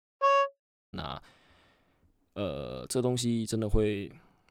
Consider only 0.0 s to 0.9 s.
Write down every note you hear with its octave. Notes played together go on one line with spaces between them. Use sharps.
C#5